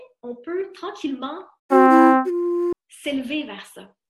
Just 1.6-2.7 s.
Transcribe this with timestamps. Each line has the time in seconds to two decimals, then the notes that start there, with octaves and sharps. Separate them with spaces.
1.71 C4 F#4
1.90 E4
2.25 F#4
2.29 F4